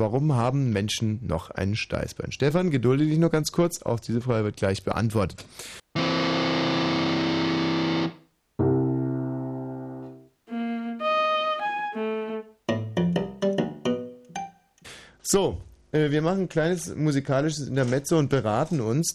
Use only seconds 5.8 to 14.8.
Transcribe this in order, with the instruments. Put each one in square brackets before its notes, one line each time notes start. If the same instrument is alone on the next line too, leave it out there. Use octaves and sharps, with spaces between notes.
[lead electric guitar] E3 C4
[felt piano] C2 C3
[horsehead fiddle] A#3
D#5
G#5
A3
[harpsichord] A2
F2
C2
G3
D2
B2
G5